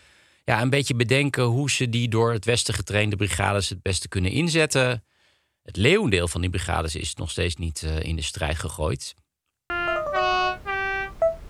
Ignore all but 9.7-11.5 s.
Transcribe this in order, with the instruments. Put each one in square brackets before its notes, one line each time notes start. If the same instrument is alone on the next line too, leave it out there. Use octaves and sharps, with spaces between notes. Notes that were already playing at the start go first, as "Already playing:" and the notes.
Already playing: [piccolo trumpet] F4
[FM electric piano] E5
D#5
D5
[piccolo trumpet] F#4 [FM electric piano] D#5
[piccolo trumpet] G4
[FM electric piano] E5